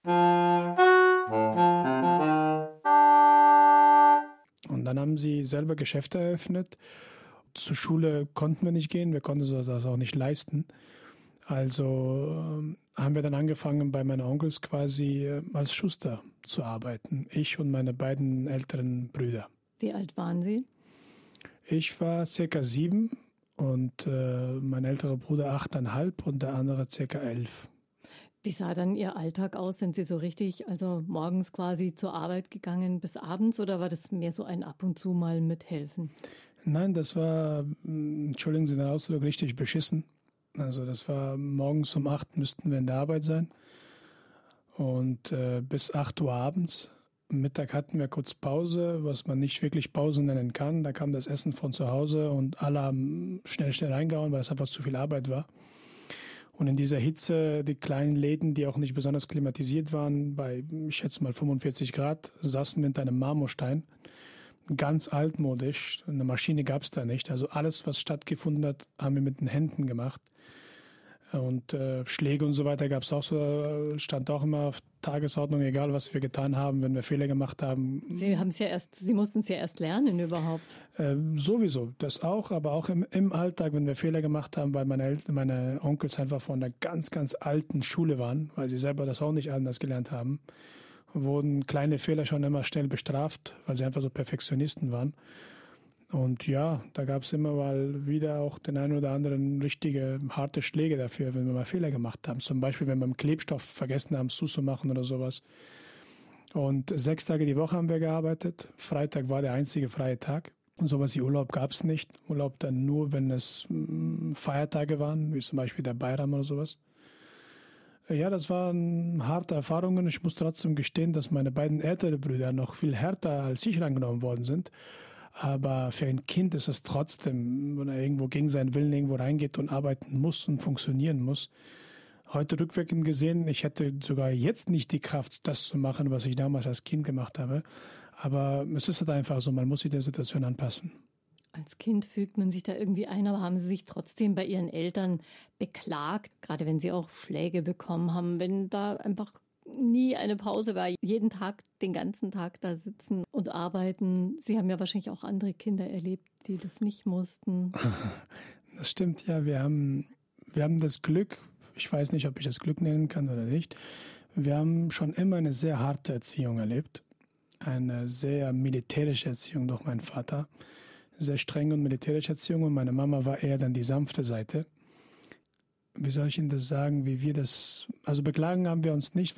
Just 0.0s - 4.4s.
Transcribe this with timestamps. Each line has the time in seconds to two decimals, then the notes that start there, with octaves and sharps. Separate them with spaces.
0.07 F3
0.78 F#4
1.30 A2
1.55 F3
1.84 C3
2.02 F3
2.19 D#3
2.85 D4 G4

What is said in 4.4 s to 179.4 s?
Und dann haben sie selber Geschäfte eröffnet. Zur Schule konnten wir nicht gehen, wir konnten uns das auch nicht leisten. Also ähm, haben wir dann angefangen, bei meinen Onkels quasi äh, als Schuster zu arbeiten. Ich und meine beiden älteren Brüder. Wie alt waren Sie? Ich war circa sieben und äh, mein älterer Bruder achteinhalb und der andere circa elf. Wie sah dann Ihr Alltag aus? Sind Sie so richtig, also morgens quasi zur Arbeit gegangen bis abends oder war das mehr so ein ab und zu mal mithelfen? Nein, das war, hm, entschuldigen Sie den Ausdruck, richtig beschissen. Also das war morgens um acht müssten wir in der Arbeit sein und äh, bis acht Uhr abends. Mittag hatten wir kurz Pause, was man nicht wirklich Pause nennen kann. Da kam das Essen von zu Hause und alle haben schnell, schnell reingehauen, weil es einfach zu viel Arbeit war. Und in dieser Hitze, die kleinen Läden, die auch nicht besonders klimatisiert waren, bei, ich schätze mal 45 Grad, saßen wir hinter einem Marmorstein. Ganz altmodisch. Eine Maschine gab es da nicht. Also alles, was stattgefunden hat, haben wir mit den Händen gemacht. Und äh, Schläge und so weiter gab es auch so, stand auch immer auf Tagesordnung, egal was wir getan haben, wenn wir Fehler gemacht haben. Sie haben es ja erst, Sie mussten es ja erst lernen überhaupt. Äh, sowieso, das auch, aber auch im, im Alltag, wenn wir Fehler gemacht haben, weil meine Eltern, meine Onkels einfach von einer ganz, ganz alten Schule waren, weil sie selber das auch nicht anders gelernt haben, wurden kleine Fehler schon immer schnell bestraft, weil sie einfach so Perfektionisten waren. Und ja, da gab es immer mal wieder auch den einen oder anderen richtige harte Schläge dafür, wenn wir mal Fehler gemacht haben. Zum Beispiel, wenn wir im Klebstoff vergessen haben, zuzumachen oder sowas. Und sechs Tage die Woche haben wir gearbeitet. Freitag war der einzige freie Tag. Und sowas wie Urlaub gab es nicht. Urlaub dann nur, wenn es mm, Feiertage waren, wie zum Beispiel der Bayram oder sowas. Ja, das waren harte Erfahrungen. Ich muss trotzdem gestehen, dass meine beiden älteren Brüder noch viel härter als ich rangenommen worden sind. Aber für ein Kind ist es trotzdem, wenn er irgendwo gegen seinen Willen irgendwo reingeht und arbeiten muss und funktionieren muss. Heute rückwirkend gesehen, ich hätte sogar jetzt nicht die Kraft, das zu machen, was ich damals als Kind gemacht habe. Aber es ist halt einfach so, man muss sich der Situation anpassen. Als Kind fügt man sich da irgendwie ein, aber haben Sie sich trotzdem bei Ihren Eltern beklagt, gerade wenn Sie auch Schläge bekommen haben, wenn da einfach nie eine Pause war, jeden Tag, den ganzen Tag da sitzen und arbeiten. Sie haben ja wahrscheinlich auch andere Kinder erlebt, die das nicht mussten. Das stimmt, ja. Wir haben, wir haben das Glück, ich weiß nicht, ob ich das Glück nennen kann oder nicht. Wir haben schon immer eine sehr harte Erziehung erlebt. Eine sehr militärische Erziehung durch meinen Vater. Sehr strenge und militärische Erziehung und meine Mama war eher dann die sanfte Seite wie soll ich Ihnen das sagen, wie wir das, also beklagen haben wir uns nicht,